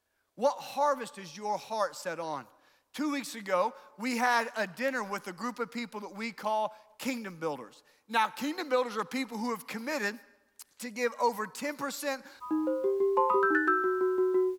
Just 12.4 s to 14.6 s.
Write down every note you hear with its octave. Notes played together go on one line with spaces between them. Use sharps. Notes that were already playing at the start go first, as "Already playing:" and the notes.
Already playing: B5 D#6
D#4
C5
G4
G4
C5 A5 C6
B5 D#6
G4
E6 G6
D#4 F#6 A6
F#4 E6 G6
F#4
F#4
F#4
F#4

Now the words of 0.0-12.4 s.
What harvest is your heart set on? Two weeks ago, we had a dinner with a group of people that we call kingdom builders. Now, kingdom builders are people who have committed to give over 10%